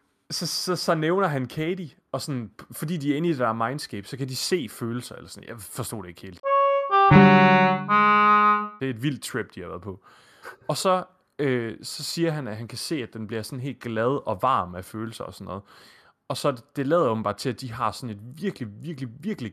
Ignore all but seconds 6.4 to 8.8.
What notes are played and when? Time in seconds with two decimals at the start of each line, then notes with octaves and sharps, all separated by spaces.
6.45 C#5
6.92 G4
7.11 D3 F#3 G3
7.90 G#3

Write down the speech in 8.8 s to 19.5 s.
Det er et vildt trip, de har været på. Og så, øh, så siger han, at han kan se, at den bliver sådan helt glad og varm af følelser og sådan noget. Og så det, det lader åbenbart til, at de har sådan et virkelig, virkelig, virkelig